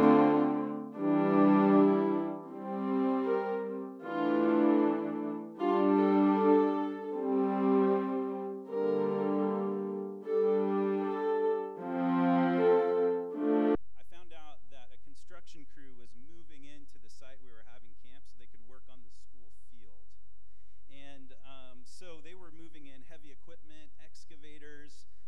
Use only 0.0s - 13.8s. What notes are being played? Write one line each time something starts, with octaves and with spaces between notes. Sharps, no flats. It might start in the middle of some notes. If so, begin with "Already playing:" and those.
Already playing: D3 A3 C4 F4
E3 G3 D4
E4
G3 C4
A#4
E3 A3 D4 F4
G3 D4 F4
A4
A4
G3 C4
D3 G3 A#3 A#4
G3 D4 A4
A4
F3 C4
A4
F3 A3 D4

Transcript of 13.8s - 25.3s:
I found out that a construction crew was moving into the site we were having camp so they could work on the school field. And um, so they were moving in heavy equipment, excavators,